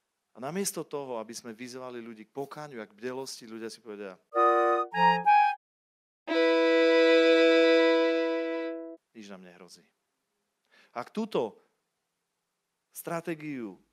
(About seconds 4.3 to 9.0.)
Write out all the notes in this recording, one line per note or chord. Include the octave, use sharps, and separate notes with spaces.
F4 A#4 D5 F#5 D#6
F3 A4 G#5 A#5
G5 G#5
E4 B4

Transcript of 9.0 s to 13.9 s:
nič nám nehrozí. Ak túto stratégiu